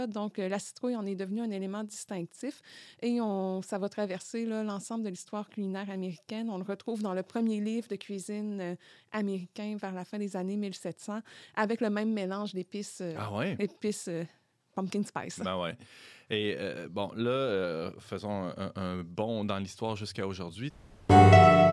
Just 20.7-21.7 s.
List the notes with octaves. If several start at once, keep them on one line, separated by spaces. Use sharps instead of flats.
A#1 G2 D3 F#4
E5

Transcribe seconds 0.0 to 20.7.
Donc, la citrouille en est devenue un élément distinctif et on, ça va traverser l'ensemble de l'histoire culinaire américaine. On le retrouve dans le premier livre de cuisine euh, américain vers la fin des années 1700 avec le même mélange d'épices. Euh, ah ouais? épices euh, pumpkin spice. Ben ouais. Et euh, bon, là, euh, faisons un, bond dans l'histoire jusqu'à aujourd'hui.